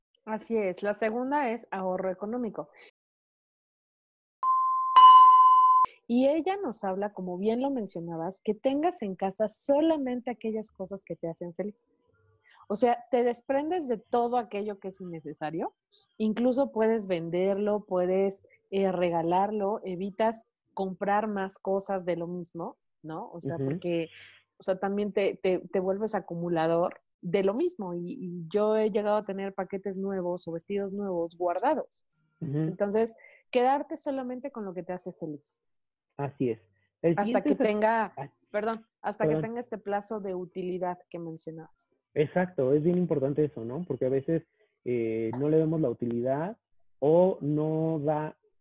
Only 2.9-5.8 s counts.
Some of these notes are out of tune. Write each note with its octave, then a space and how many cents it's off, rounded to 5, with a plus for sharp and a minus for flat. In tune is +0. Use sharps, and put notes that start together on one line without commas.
C6 -10
C6 -40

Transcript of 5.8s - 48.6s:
Y ella nos habla, como bien lo mencionabas, que tengas en casa solamente aquellas cosas que te hacen feliz. O sea, te desprendes de todo aquello que es innecesario. Incluso puedes venderlo, puedes eh, regalarlo, evitas comprar más cosas de lo mismo, ¿no? O sea, porque, o sea, también te, te, te vuelves acumulador de lo mismo. Y, y yo he llegado a tener paquetes nuevos o vestidos nuevos guardados. Entonces, quedarte solamente con lo que te hace feliz. Así es. El Hasta que es- tenga, Ah, perdón, hasta Perdón. que tenga este plazo de utilidad que mencionabas. Exacto, es bien importante eso, ¿no? Porque a veces eh, no le vemos la utilidad o no da